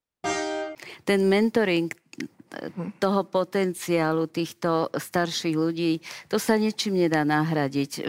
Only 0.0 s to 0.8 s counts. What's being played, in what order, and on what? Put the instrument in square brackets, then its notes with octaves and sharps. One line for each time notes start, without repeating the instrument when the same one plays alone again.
[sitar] D#4 G4 [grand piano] F5